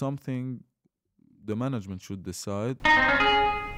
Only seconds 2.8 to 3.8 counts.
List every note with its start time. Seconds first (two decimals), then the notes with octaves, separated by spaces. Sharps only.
2.85 D#4
2.97 C4
3.08 C#4
3.20 G#4